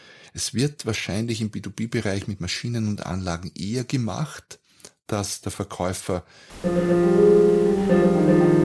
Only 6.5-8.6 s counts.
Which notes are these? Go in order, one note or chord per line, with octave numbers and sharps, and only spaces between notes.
F3
F3
F3
G3
G#3
G3
G3
F3
F3
D#3
F3
D#3